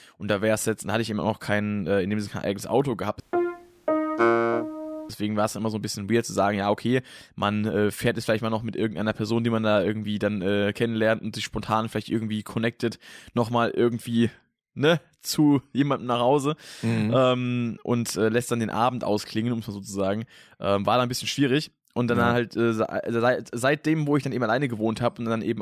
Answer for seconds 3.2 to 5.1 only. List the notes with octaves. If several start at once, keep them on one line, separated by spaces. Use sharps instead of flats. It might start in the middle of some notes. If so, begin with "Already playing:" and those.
F4
D#4
A#2 F4
D#4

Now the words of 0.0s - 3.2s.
Und da wäre es jetzt, dann hatte ich eben auch noch kein, äh, in dem Sinne kein eigenes Auto gehabt.